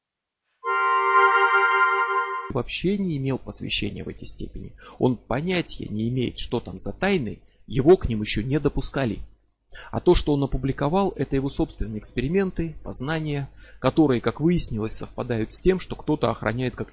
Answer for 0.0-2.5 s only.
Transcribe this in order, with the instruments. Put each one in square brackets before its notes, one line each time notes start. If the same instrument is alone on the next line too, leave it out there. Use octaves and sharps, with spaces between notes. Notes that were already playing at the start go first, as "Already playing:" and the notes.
[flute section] G4 A#4 C6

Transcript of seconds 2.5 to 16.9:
вообще не имел посвящения в эти степени. Он понятия не имеет, что там за тайны, его к ним еще не допускали. А то, что он опубликовал, это его собственные эксперименты, познания, которые, как выяснилось, совпадают с тем, что кто-то охраняет как